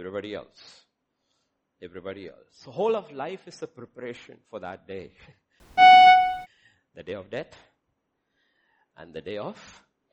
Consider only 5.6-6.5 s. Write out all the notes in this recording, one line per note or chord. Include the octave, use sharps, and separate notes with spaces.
F#5